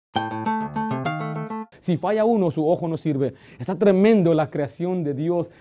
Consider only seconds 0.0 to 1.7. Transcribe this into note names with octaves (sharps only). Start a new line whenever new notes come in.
A2 G5
A2
A3
D2
A3
C3
D#3 F5
A3
A3
A3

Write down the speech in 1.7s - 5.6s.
Si falla uno, su ojo no sirve. Está tremendo la creación de Dios.